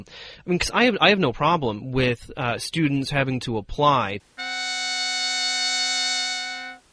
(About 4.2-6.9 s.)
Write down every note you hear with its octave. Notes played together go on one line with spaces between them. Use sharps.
C4 F#5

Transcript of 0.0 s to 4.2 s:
I mean, because I have I have no problem with uh, students having to apply